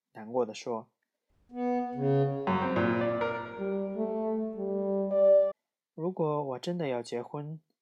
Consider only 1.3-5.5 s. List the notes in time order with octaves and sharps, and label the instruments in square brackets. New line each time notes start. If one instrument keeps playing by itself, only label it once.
[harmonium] B3
C#3
[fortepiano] F#2
C4
A#2
D5
A#4
[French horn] G3
A3
G3
D5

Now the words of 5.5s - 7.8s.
：“如果我真的要结婚，